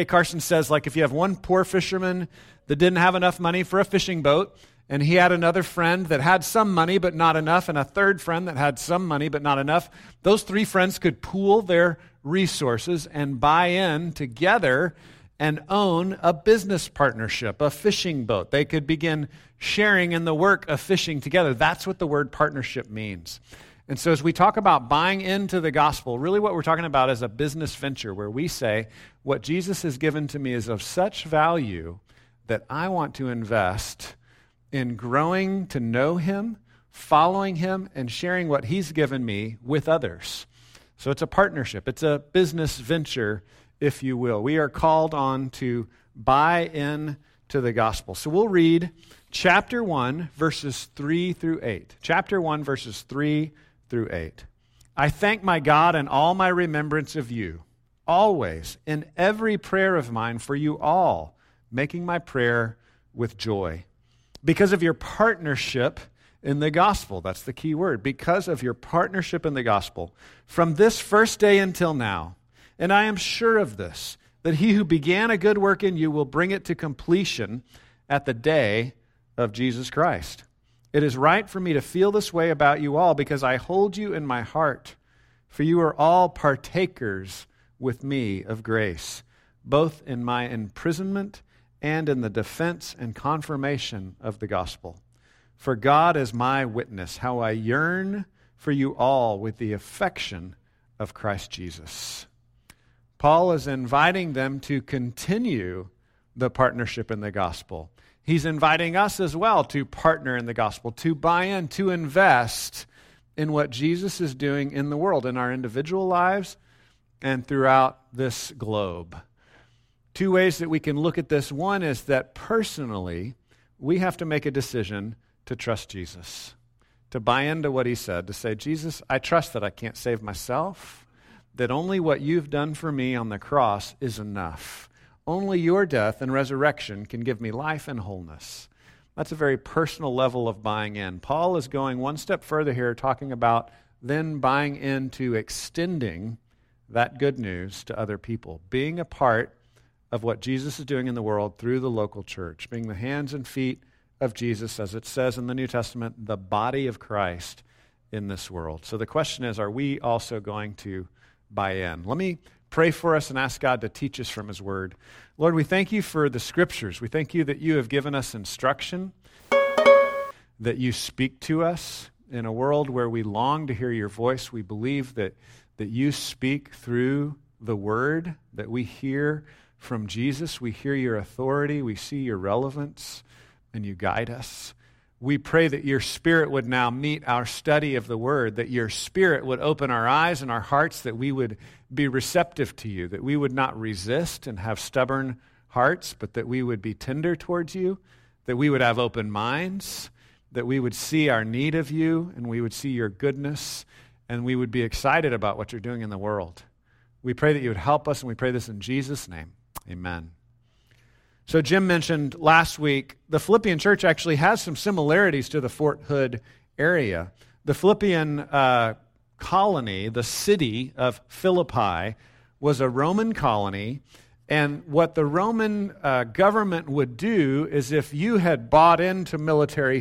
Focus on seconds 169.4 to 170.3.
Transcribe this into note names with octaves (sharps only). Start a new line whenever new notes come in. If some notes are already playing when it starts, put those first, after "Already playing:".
C#5
D#5
C#5